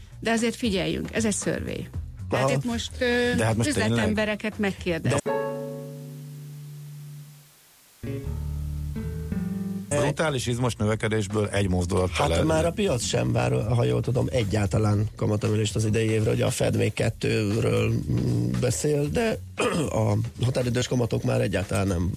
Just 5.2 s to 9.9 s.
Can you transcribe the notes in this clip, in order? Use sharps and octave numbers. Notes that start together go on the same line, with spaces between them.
D2 B2 C#4 A4 C#5 A5
A#2 C#3
D1 D2
A1 D#2 A3
G#2 F3 G3 A3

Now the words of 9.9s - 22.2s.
De a brutális izmos növekedésből egy mozdulattal Hát lehet. már a piac sem vár, ha jól tudom, egyáltalán kamatemelést az idei évre, hogy a Fed még kettőről beszél, de a határidős kamatok már egyáltalán nem.